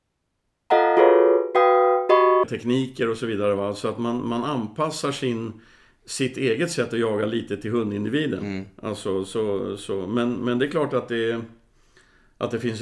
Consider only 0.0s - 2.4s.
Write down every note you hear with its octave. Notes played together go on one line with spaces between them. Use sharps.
F4 A4 D#5 F5 F#5 A#5
F4 F#4 G#4 A4 B4 C#5
F#4 B4 F5 G5 D#6
F#4 G4 D#5 B5 C#6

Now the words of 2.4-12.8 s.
tekniker och så vidare. Va? Så att man, man anpassar sin, sitt eget sätt att jaga lite till hundindividen. Alltså, så, så, men, men det är klart att det, att det finns